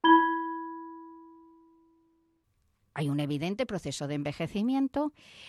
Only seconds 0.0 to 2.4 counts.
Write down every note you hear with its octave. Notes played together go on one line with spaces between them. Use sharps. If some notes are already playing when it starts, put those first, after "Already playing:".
E4 B5 G#6 G7